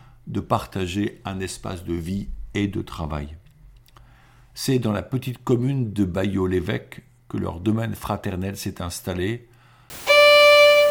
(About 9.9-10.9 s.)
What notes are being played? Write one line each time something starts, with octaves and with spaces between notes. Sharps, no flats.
D5